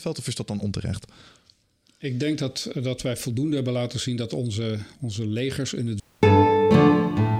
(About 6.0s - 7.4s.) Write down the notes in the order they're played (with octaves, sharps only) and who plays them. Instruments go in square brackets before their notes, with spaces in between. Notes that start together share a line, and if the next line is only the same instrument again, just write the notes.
[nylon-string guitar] G2 A4
D3 F3 A3
A2